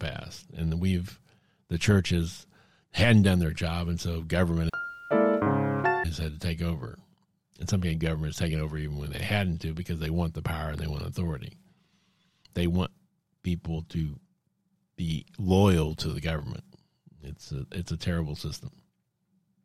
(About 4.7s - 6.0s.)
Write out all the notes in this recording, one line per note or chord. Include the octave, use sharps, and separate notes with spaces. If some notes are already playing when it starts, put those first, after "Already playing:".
F6
G#3 A#3 E4 A4 D5 E5
G#2 C#3
F#4 F5 A5 A6 E7